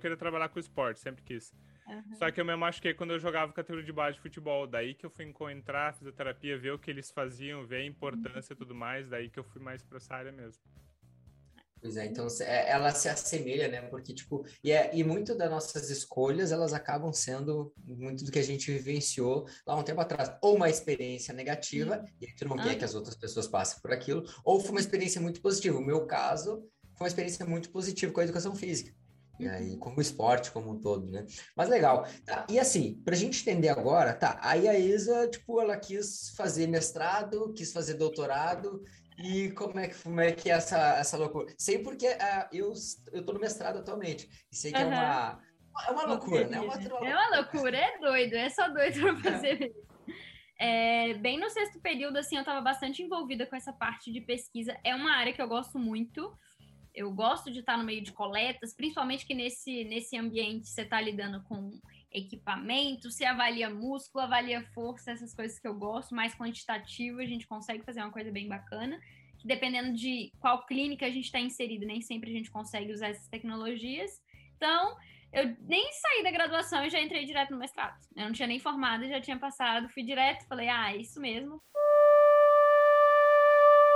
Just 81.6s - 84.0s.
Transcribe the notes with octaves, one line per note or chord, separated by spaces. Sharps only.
D5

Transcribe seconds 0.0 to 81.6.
queria trabalhar com esporte, sempre quis. Uhum. Só que eu me machuquei quando eu jogava categoria de base de futebol. Daí que eu fui encontrar a fisioterapia, ver o que eles faziam, ver a importância e tudo mais. Daí que eu fui mais para essa área mesmo. Pois é, então é, ela se assemelha, né? Porque, tipo, e, é, e muito das nossas escolhas, elas acabam sendo muito do que a gente vivenciou lá um tempo atrás. Ou uma experiência negativa, e a gente não ah. quer que as outras pessoas passem por aquilo, ou foi uma experiência muito positiva. O meu caso foi uma experiência muito positiva com a educação física. E aí, uhum. como esporte como um todo, né? Mas legal. Tá, e assim, para a gente entender agora, tá, aí a Isa, tipo, ela quis fazer mestrado, quis fazer doutorado, e como é que, como é, que é essa, essa loucura? Sei porque uh, eu, eu tô no mestrado atualmente. E sei que uhum. é uma. É uma loucura, né? É uma, loucura. é uma loucura, é doido, é só doido pra fazer isso. É, bem no sexto período, assim, eu estava bastante envolvida com essa parte de pesquisa. É uma área que eu gosto muito. Eu gosto de estar no meio de coletas, principalmente que nesse, nesse ambiente você está lidando com equipamento, se avalia músculo, avalia força, essas coisas que eu gosto, mais quantitativo, a gente consegue fazer uma coisa bem bacana. Que dependendo de qual clínica a gente está inserido, nem sempre a gente consegue usar essas tecnologias. Então, eu nem saí da graduação e já entrei direto no mestrado. Eu não tinha nem formado, já tinha passado, fui direto, falei, ah, é isso mesmo,